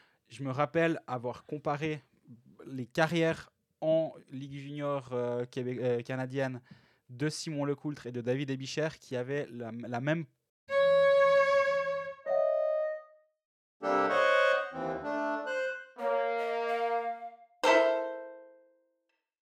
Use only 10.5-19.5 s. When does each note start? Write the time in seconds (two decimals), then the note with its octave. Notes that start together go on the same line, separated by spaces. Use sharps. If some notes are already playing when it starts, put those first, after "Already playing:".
10.69 C#5
12.26 C#5 D#5 E5 F#5
13.83 C3 G3 A#3 D4 G4 A4
14.09 C5 C#5 D#5 F#5 C#6
14.73 D#2 E3 C4
15.04 A3 D4
15.46 C5 F#6
15.99 A#3 C#5
16.38 D#5
16.68 F5
17.63 E4 A4 A#4 C5